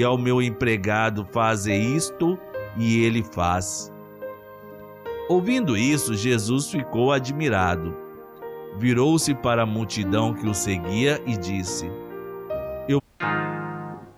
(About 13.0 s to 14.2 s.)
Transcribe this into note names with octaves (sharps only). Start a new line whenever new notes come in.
G#2 D#3 F3 G#3 D#4 F4